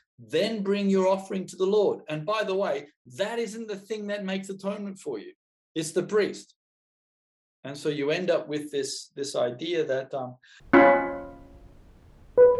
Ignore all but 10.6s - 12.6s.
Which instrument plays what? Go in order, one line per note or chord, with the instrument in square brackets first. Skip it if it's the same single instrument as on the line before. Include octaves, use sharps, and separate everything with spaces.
[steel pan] C#4 F4 B5
[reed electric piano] B4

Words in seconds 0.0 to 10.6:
Then bring your offering to the Lord. And by the way, that isn't the thing that makes atonement for you. It's the priest. And so you end up with this, this idea that um,